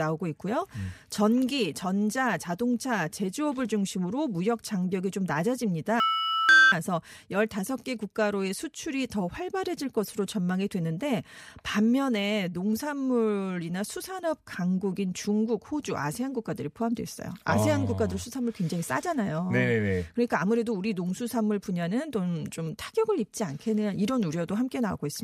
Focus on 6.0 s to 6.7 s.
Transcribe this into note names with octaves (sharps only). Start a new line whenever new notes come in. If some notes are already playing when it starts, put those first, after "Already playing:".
Already playing: E6
G6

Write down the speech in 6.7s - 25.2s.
그래서 15개 국가로의 수출이 더 활발해질 것으로 전망이 되는데 반면에 농산물이나 수산업 강국인 중국, 호주, 아세안 국가들이 포함되어 있어요. 아세안 아. 국가들 수산물 굉장히 싸잖아요. 네네네. 그러니까 아무래도 우리 농수산물 분야는 좀 좀 타격을 입지 않겠느냐 이런 우려도 함께 나오고 있습니다.